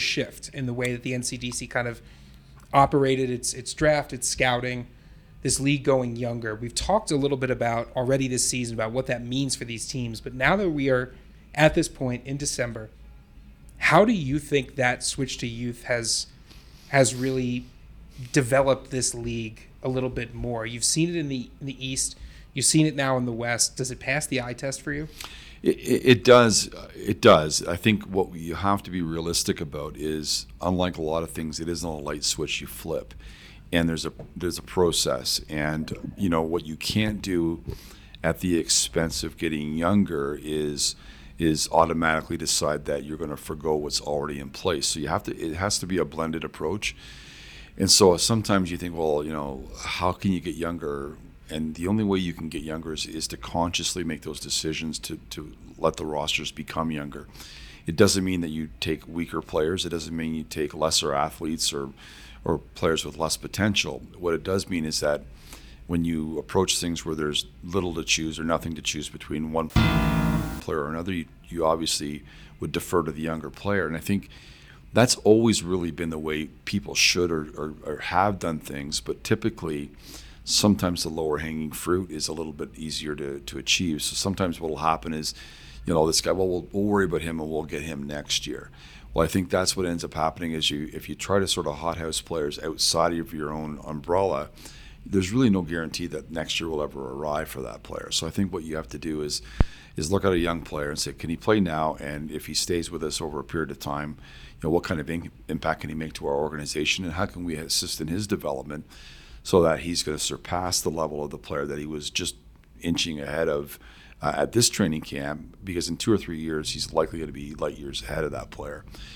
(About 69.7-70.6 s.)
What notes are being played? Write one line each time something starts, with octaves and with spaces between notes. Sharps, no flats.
A1 D2 D#3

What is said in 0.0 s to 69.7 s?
shift in the way that the NCDC kind of operated its its draft, its scouting, this league going younger. We've talked a little bit about already this season about what that means for these teams, but now that we are at this point in December, how do you think that switch to youth has has really developed this league a little bit more? You've seen it in the in the East, you've seen it now in the West. Does it pass the eye test for you? It, it, does. Uh, it does. I think what you have to be realistic about is, unlike a lot of things, it isn't a light switch you flip, and there's a there's a process, and you know what you can't do at the expense of getting younger is is automatically decide that you're going to forego what's already in place. So you have to. It has to be a blended approach, and so sometimes you think, well, you know, how can you get younger and the only way you can get younger is, is to consciously make those decisions to, to let the rosters become younger. It doesn't mean that you take weaker players. It doesn't mean you take lesser athletes or or players with less potential. What it does mean is that when you approach things where there's little to choose or nothing to choose between one